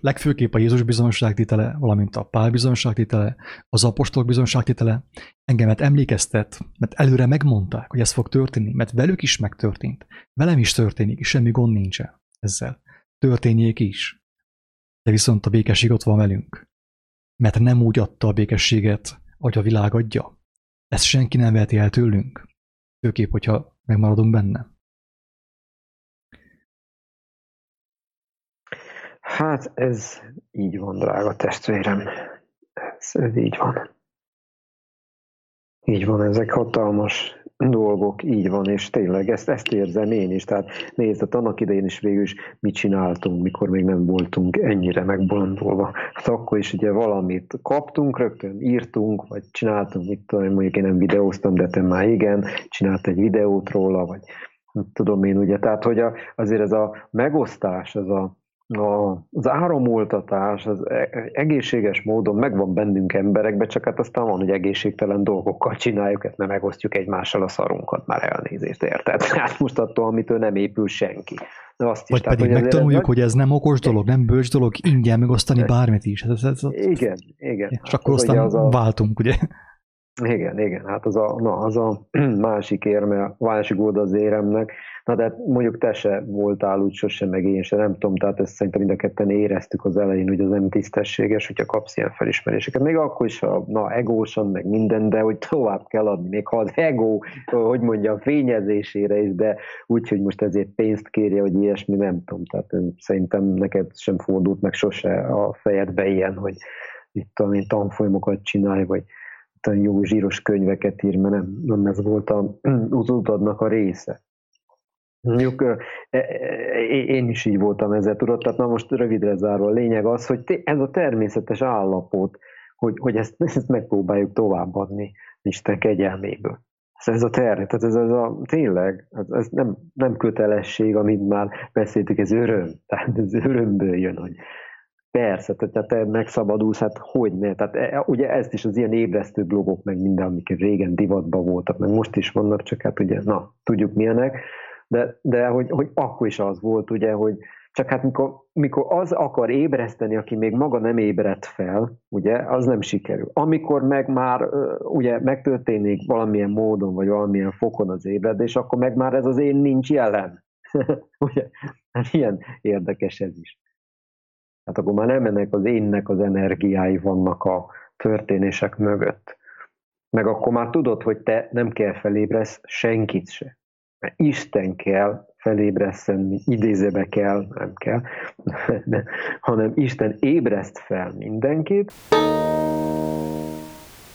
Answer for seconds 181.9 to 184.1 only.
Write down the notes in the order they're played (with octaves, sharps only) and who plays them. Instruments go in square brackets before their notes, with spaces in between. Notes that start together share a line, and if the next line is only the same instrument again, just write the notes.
[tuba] D#2 [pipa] D#4 [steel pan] A4